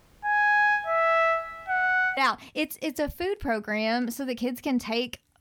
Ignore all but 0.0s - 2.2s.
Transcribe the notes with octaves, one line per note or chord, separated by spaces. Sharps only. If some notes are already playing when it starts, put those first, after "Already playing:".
G#5
E5
F#5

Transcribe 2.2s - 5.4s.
out. It's it's a food program so the kids can take